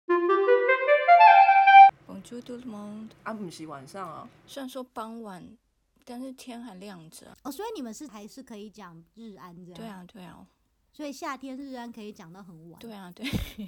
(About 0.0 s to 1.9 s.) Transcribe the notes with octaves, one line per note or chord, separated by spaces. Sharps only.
F4
G4
B4
C5
D5
F5
A5
G5
G5
G5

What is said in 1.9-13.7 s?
，Bonjour tout le monde。啊，不是晚上啊，虽然说傍晚，但是天还亮着。哦，所以你们是还是可以讲日安这样？对，啊，对啊，所以夏天日安可以讲到很晚。对啊，对。